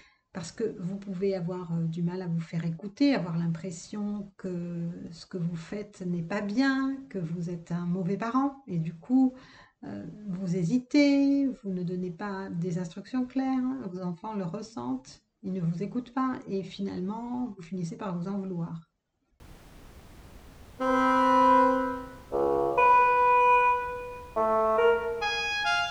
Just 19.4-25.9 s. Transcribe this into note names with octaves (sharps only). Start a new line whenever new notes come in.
C4 B4
C#2
B4
A3
A#4
G#5
F5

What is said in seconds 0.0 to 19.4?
Parce que vous pouvez avoir euh, du mal à vous faire écouter, avoir l'impression que ce que vous faites n'est pas bien, que vous êtes un mauvais parent, et du coup, euh, vous hésitez, vous ne donnez pas des instructions claires, vos enfants le ressentent, ils ne vous écoutent pas, et finalement, vous finissez par vous en vouloir.